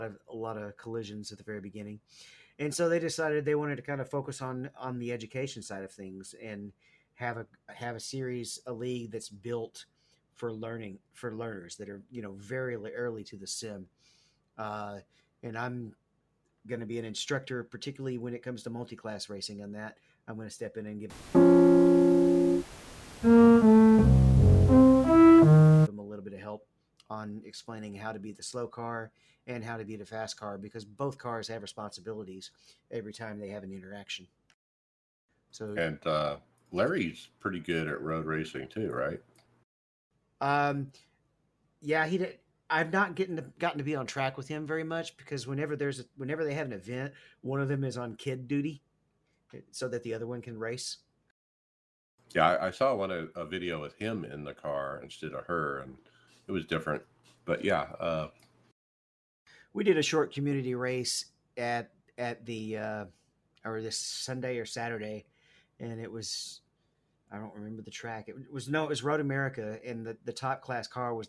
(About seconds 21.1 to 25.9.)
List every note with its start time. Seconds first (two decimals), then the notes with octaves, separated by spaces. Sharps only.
21.35 F3 C#4
23.25 A#3
23.65 A3
24.03 C2
24.36 F#1
24.72 C4
25.08 E4
25.46 D#3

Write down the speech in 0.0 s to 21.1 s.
of a lot of collisions at the very beginning, and so they decided they wanted to kind of focus on on the education side of things and have a have a series a league that's built for learning for learners that are you know very early to the sim. Uh, and i'm going to be an instructor particularly when it comes to multi-class racing on that i'm going to step in and give